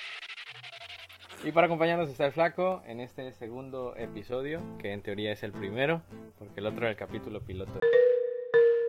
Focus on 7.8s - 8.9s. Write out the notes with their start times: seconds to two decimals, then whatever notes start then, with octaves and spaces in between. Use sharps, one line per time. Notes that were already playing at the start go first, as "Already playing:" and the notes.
7.82 A#4
7.93 B4
8.54 A#4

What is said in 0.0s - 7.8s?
Y para acompañarnos está el flaco en este segundo episodio, que en teoría es el primero, porque el otro era el capítulo piloto.